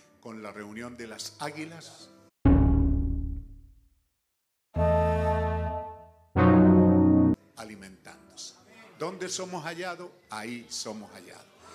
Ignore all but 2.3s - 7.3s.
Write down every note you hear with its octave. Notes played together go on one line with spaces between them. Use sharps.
D1 G#1 C#4
E2 A3 D#5
F#2 B2 F3 F#3 D#4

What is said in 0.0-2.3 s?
Con la reunión de las águilas